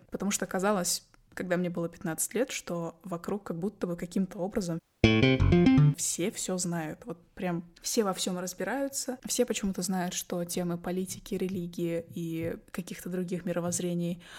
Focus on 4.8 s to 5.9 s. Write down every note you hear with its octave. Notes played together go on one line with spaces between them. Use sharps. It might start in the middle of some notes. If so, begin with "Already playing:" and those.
A2
C3
F#1
F3
C4
D3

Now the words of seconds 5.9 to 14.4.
все все знают. Вот прям все во всем разбираются. Все почему-то знают, что темы политики, религии и каких-то других мировоззрений